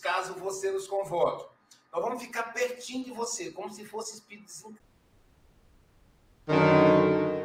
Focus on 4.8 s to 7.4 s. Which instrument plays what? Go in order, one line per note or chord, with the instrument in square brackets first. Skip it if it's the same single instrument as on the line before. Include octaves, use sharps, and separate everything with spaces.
[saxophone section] F#2 D3 D#3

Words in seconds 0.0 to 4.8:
caso você nos convoque. Nós vamos ficar pertinho de você, como se fosse espírito